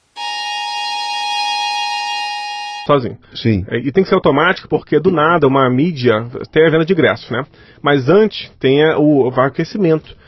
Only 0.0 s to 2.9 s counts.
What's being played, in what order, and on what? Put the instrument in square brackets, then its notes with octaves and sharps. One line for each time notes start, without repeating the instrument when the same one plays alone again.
[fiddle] G#5 A#5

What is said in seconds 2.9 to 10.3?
normal. sozinho. Sim. É, E tem que ser automático porque do nada uma mídia tem a venda de ingressos, né? Mas antes tem o, o aquecimento.